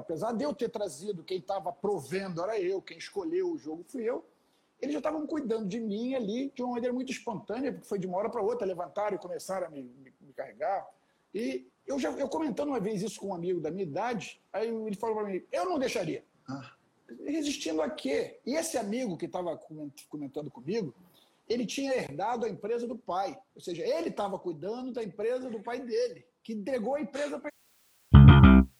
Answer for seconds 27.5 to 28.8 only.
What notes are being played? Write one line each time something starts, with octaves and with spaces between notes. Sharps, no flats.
C#2 C#3
C#2 C#3
C2 C3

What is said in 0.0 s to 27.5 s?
Apesar de eu ter trazido, quem estava provendo era eu, quem escolheu o jogo fui eu. Eles já estavam cuidando de mim ali de uma maneira muito espontânea, porque foi de uma hora para outra, levantaram e começaram a me, me, me carregar. E eu já eu comentando uma vez isso com um amigo da minha idade, aí ele falou para mim: eu não deixaria. Ah. Resistindo a quê? E esse amigo que estava comentando comigo, ele tinha herdado a empresa do pai. Ou seja, ele estava cuidando da empresa do pai dele, que entregou a empresa para